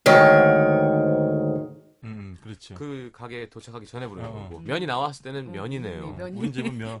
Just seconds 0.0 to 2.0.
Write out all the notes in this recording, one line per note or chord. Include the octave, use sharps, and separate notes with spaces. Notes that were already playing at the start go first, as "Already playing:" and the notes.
D2 G#2 D#3 C#5